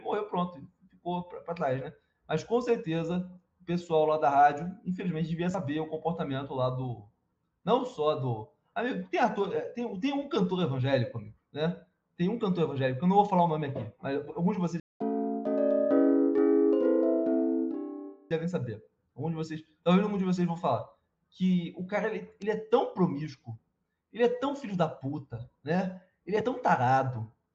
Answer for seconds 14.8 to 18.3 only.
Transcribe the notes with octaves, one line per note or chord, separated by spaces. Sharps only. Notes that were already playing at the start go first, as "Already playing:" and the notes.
A3 C#4 F#4 A4 F5
A3 C#4 F#4 A4 D#5
D5
D#5
C#4 E4 G#4 B4
C#4 E4 G#4
C5
C4 E4 A4 B4
E5
C4 E4 A4
D4 G4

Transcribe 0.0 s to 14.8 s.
morreu pronto, ficou para trás, né? Mas com certeza pessoal lá da rádio, infelizmente, devia saber o comportamento lá do. Não só do. Amigo, tem, ator, é, tem, tem um cantor evangélico, amigo, né? Tem um cantor evangélico, eu não vou falar o nome aqui, mas alguns de vocês